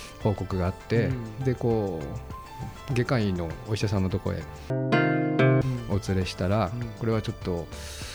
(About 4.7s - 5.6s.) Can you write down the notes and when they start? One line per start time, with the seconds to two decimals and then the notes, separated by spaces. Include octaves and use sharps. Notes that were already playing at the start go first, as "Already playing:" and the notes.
Already playing: C3 D#4
4.92 D#3 F4
5.39 C3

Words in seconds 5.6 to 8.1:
うん。お連れしたら、うん。これはちょっと